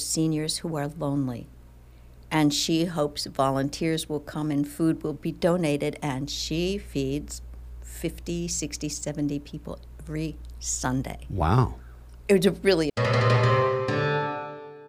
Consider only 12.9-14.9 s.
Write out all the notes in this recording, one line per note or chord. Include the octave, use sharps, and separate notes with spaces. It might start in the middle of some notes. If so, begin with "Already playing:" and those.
B2
C3
B2
C3
B2
C3
D3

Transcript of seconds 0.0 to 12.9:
seniors who are lonely. And she hopes volunteers will come and food will be donated. And she feeds 50, 60, 70 people every Sunday. Wow. It was really